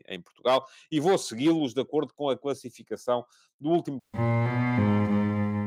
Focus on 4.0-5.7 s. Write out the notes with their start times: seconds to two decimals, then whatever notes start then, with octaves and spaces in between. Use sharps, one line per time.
4.15 A#2
4.46 B2
4.77 G#2
5.09 G#2